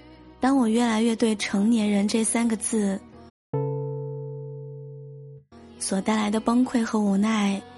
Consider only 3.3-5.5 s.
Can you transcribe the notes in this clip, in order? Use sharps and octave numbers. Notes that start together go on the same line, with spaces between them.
C#3 A4 B4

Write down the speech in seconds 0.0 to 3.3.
当我越来越对“成年人”这三个字。